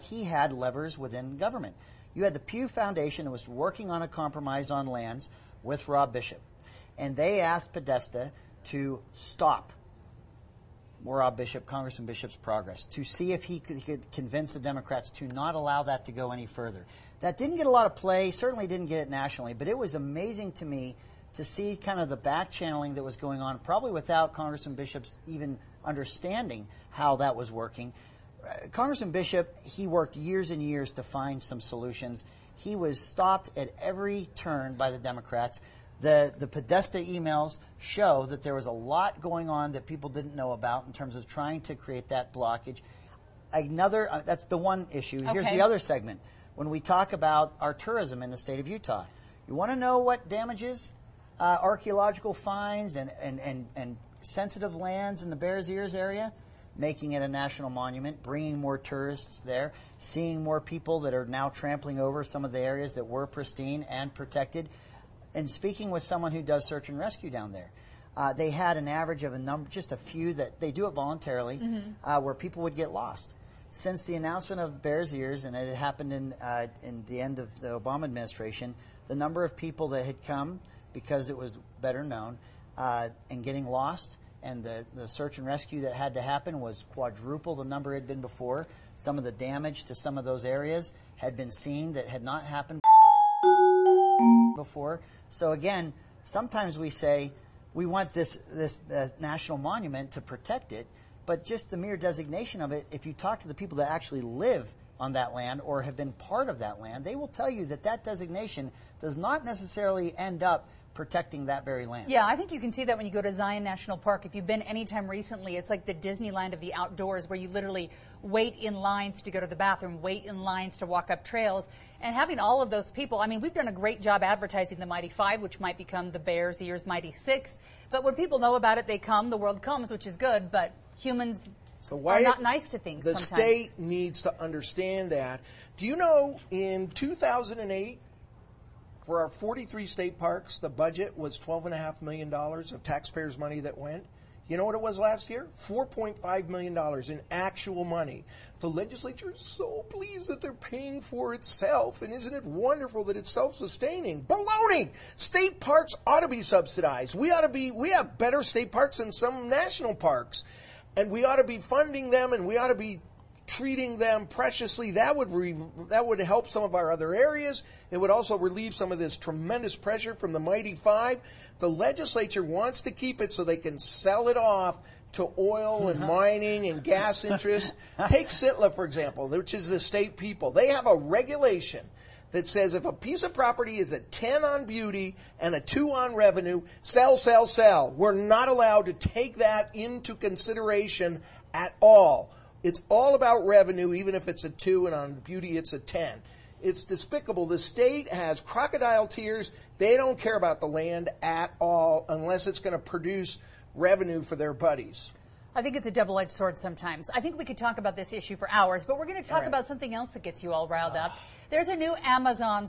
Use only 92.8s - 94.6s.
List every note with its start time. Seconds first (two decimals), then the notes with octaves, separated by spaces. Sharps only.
92.84 A5
93.02 G#5
93.43 F#4
93.86 G5
94.19 A#3